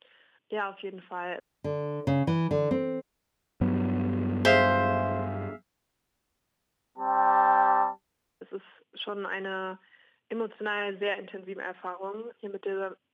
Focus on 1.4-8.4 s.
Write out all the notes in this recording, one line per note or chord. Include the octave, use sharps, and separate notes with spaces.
D3
C#3
E3
D3
C4
G2 F#3 B3
G#4 C5 E5 F5
G3 C4 G4 A5